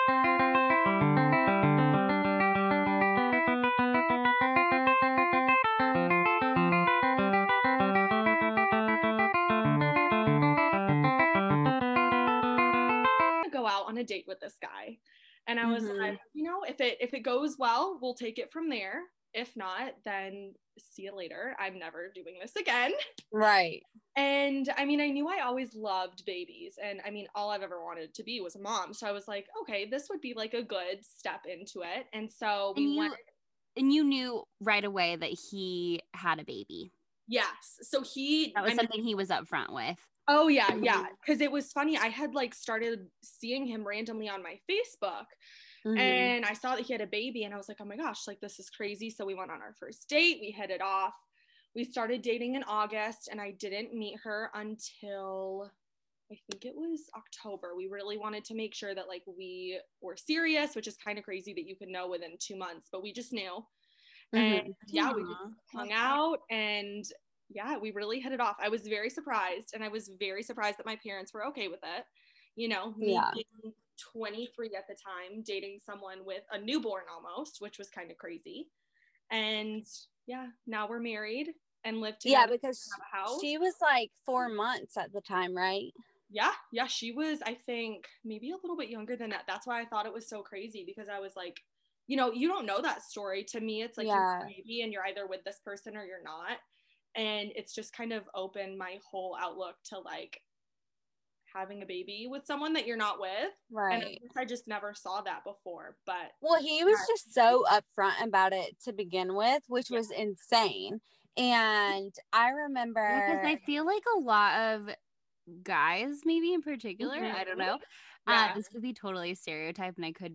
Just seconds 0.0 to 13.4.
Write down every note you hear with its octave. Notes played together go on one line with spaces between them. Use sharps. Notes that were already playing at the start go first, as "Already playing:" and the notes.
Already playing: C5
C4
F4
C4
C5
E4
G3
D3
C4
E4
G3
D3
C4
G3
D4
G3
G4
G3
D4
G3
G4
B3
E4
B3
B4
B3
E4
B3
B4
C4
F4
C4
C5
C4
F4
C4
C5
A4
C4
F3
F4
A4
C4
F3
F4
B4
C4
G3
G4
B4
C4
G3
G4
A3
E4
A3
G4
A3
E4
A3
G4
F4
A3
D3
D4
F4
A3
D3
D4
E4
G3
D3
C4
E4
G3
D3
C4
B3
F4
B3
A4
B3
F4
B3
A4
C5
E4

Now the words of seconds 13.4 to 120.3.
to go out on a date with this guy. And i was mm-hmm. like you know if it if it goes well we'll take it from there if not then see you later. I'm never doing this again. Right. And I mean, I knew I always loved babies. And I mean, all I've ever wanted to be was a mom. So I was like, okay, this would be like a good step into it. And so we and you, went. And you knew right away that he had a baby. Yes. So he. That was I something mean, he was upfront with. Oh yeah, yeah. Because it was funny. I had like started seeing him randomly on my Facebook, mm-hmm. and I saw that he had a baby, and I was like, oh my gosh, like this is crazy. So we went on our first date. We hit it off. We started dating in August, and I didn't meet her until I think it was October. We really wanted to make sure that like we were serious, which is kind of crazy that you could know within two months, but we just knew. Mm-hmm. And yeah, we just hung out and yeah, we really hit it off. I was very surprised, and I was very surprised that my parents were okay with it. You know, yeah. Being 23 at the time, dating someone with a newborn almost, which was kind of crazy. And yeah, now we're married and live together. Yeah, because she was like four months at the time, right? Yeah, yeah, she was, I think, maybe a little bit younger than that. That's why I thought it was so crazy because I was like, you know, you don't know that story. To me, it's like yeah. you're a baby and you're either with this person or you're not and it's just kind of opened my whole outlook to like having a baby with someone that you're not with. Right. And I just never saw that before. But well, he was just so upfront about it to begin with, which yeah. was insane. And I remember because I feel like a lot of guys, maybe in particular, mm-hmm. I don't know. Uh, yeah. Uh, this could be totally a stereotype, and I could